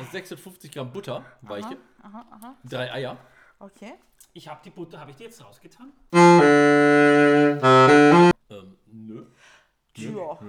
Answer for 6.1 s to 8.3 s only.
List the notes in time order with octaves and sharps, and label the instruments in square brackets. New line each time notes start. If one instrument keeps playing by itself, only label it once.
[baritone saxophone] F3
D3
C3
D3
F3